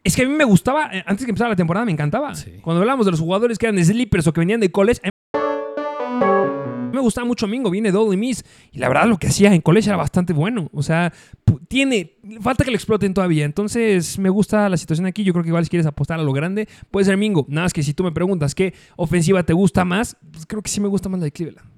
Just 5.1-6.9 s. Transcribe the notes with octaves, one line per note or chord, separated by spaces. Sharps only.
D4 A4 C#5
D4
B3
G3 A4 C#5
C#3
B2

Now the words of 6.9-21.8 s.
me gustaba mucho Mingo, viene de Ole Miss. Y la verdad, lo que hacía en college era bastante bueno. O sea, tiene, falta que lo exploten todavía. Entonces, me gusta la situación aquí. Yo creo que igual si quieres apostar a lo grande, puede ser Mingo. Nada más que si tú me preguntas qué ofensiva te gusta más, pues creo que sí me gusta más la de Cleveland.